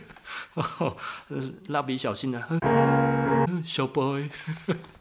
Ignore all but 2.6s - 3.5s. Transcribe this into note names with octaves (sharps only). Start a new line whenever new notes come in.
C#2 C#3 A#3
C#3 A#3